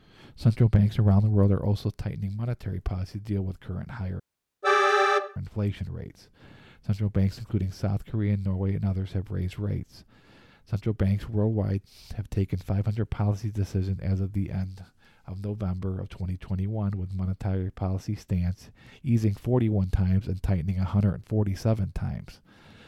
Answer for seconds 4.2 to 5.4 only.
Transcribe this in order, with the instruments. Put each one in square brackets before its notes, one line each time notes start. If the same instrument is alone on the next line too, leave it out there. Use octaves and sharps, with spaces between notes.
[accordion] G4 G#4 D5 G5 D6 E6